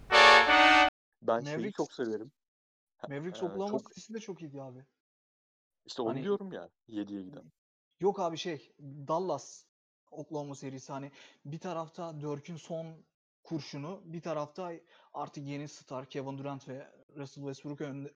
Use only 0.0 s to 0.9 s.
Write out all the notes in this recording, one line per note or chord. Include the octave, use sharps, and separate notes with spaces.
A#3 F#4 G#4 A4 C#5 D5
D4 D#4 F#5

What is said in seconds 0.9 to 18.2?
Ben şeyi Mavericks- çok severim. Mavericks Ee, Oklahoma City'si de çok iyiydi abi. İşte onu Hani- diyorum ya 7'ye giden. Yok abi şey Dallas Oklahoma serisi hani bir tarafta Dirk'ün son kurşunu bir tarafta artık yeni star Kevin Durant ve Russell Westbrook ön-